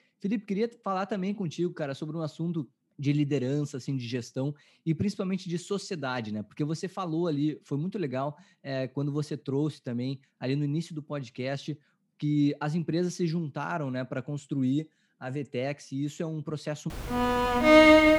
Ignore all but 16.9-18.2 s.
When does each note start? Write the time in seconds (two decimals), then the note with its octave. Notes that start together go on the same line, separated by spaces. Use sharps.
17.09 B3
17.64 D#4